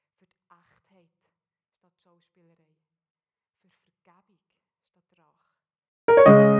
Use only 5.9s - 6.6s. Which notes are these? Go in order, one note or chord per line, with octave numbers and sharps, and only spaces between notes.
A#4
C#5
C#3 G#3 C#4 D#5